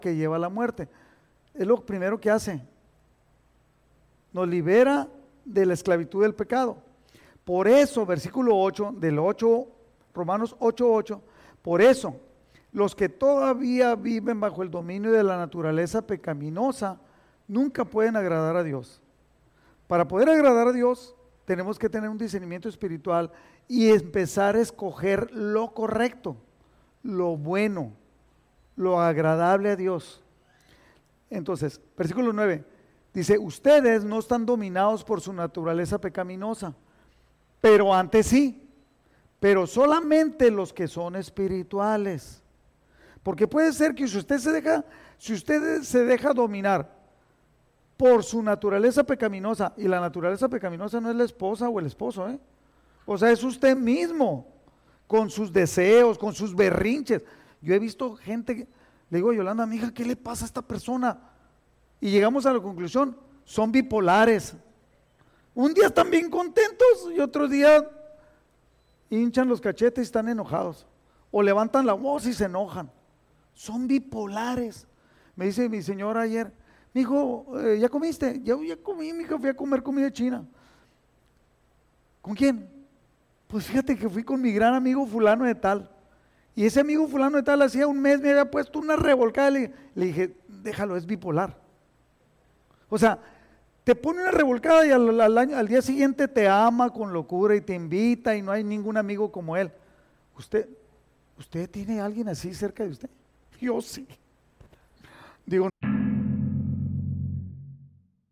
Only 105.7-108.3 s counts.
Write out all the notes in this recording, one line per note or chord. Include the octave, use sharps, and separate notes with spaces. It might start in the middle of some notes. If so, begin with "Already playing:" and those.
F#1 C3 G#3 B3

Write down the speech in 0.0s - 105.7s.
que lleva a la muerte. Es lo primero que hace. Nos libera de la esclavitud del pecado. Por eso, versículo 8, del 8, Romanos 8:8, por eso, los que todavía viven bajo el dominio de la naturaleza pecaminosa nunca pueden agradar a Dios. Para poder agradar a Dios, tenemos que tener un discernimiento espiritual y empezar a escoger lo correcto, lo bueno, lo agradable a Dios. Entonces, versículo 9, dice, ustedes no están dominados por su naturaleza pecaminosa, pero antes sí, pero solamente los que son espirituales. Porque puede ser que si usted se deja, si usted se deja dominar por su naturaleza pecaminosa, y la naturaleza pecaminosa no es la esposa o el esposo, ¿eh? o sea, es usted mismo, con sus deseos, con sus berrinches. Yo he visto gente, le digo Yolanda, amiga, ¿qué le pasa a esta persona? Y llegamos a la conclusión, son bipolares. Un día están bien contentos y otro día hinchan los cachetes y están enojados. O levantan la voz y se enojan. Son bipolares. Me dice mi señora ayer, mi hijo, eh, ¿ya comiste? Ya, ya comí, mi hijo, fui a comer comida china. ¿Con quién? Pues fíjate que fui con mi gran amigo fulano de tal. Y ese amigo fulano de tal hacía un mes me había puesto una revolcada. Le, le dije, déjalo, es bipolar. O sea, te pone una revolcada y al, al, día siguiente te ama con locura y te invita y no hay ningún amigo como él. ¿Usted, ¿Usted tiene alguien así cerca de usted? Yo sí. Digo,